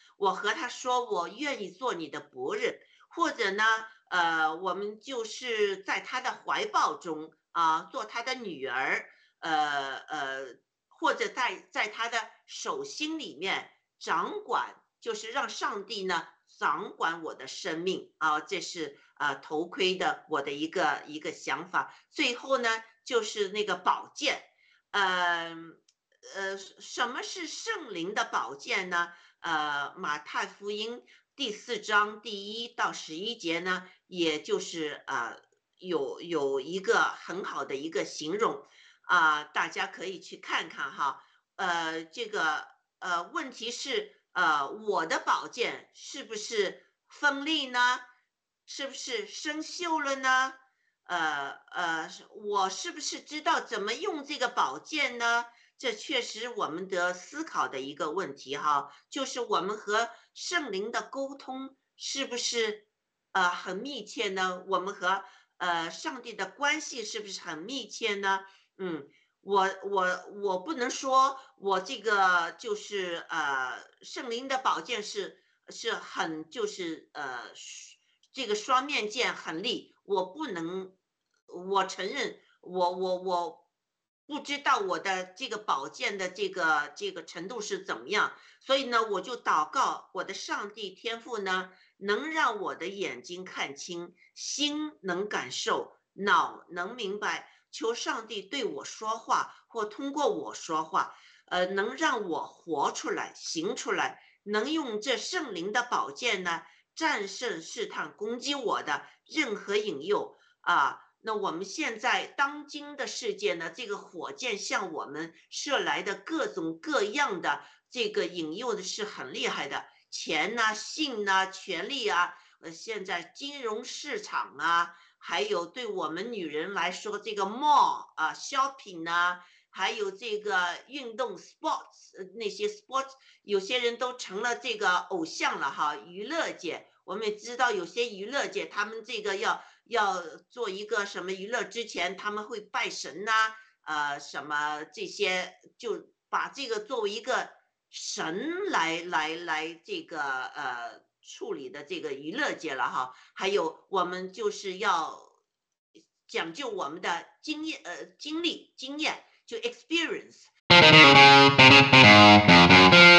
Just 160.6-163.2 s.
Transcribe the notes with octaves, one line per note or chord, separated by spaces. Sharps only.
F3
D#3
D#3
C#3
C#3
C3
C#3
C3
G#2
F2
F#2
F3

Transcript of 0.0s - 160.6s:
我和他说我愿意做你的仆人，或者呢，呃，我们就是在他的怀抱中啊，做他的女儿。呃呃，或者在在他的手心里面掌管，就是让上帝呢掌管我的生命啊，这是呃头盔的我的一个一个想法。最后呢，就是那个宝剑，呃呃，什么是圣灵的宝剑呢？呃，马太福音第四章第一到十一节呢，也就是呃有有一个很好的一个形容。啊，大家可以去看看哈，呃，这个呃，问题是呃，我的宝剑是不是锋利呢？是不是生锈了呢？呃呃，我是不是知道怎么用这个宝剑呢？这确实我们的思考的一个问题哈，就是我们和圣灵的沟通是不是呃很密切呢？我们和呃上帝的关系是不是很密切呢？嗯，我我我不能说我这个就是呃圣灵的宝剑是是很就是呃这个双面剑很利，我不能，我承认我我我不知道我的这个宝剑的这个这个程度是怎么样，所以呢，我就祷告我的上帝天赋呢，能让我的眼睛看清，心能感受，脑能明白。求上帝对我说话，或通过我说话，呃，能让我活出来、行出来，能用这圣灵的宝剑呢，战胜试探攻击我的任何引诱啊！那我们现在当今的世界呢，这个火箭向我们射来的各种各样的这个引诱的是很厉害的，钱呐、性呐、权力啊，呃，现在金融市场啊。还有对我们女人来说，这个 mall 啊，shopping 呢，还有这个运动 sports 那些 sports，有些人都成了这个偶像了哈。娱乐界，我们也知道有些娱乐界，他们这个要要做一个什么娱乐之前，他们会拜神呐，呃，什么这些，就把这个作为一个神来来来这个呃。处理的这个娱乐界了哈，还有我们就是要 讲究我们的经验呃经历经验就 experience，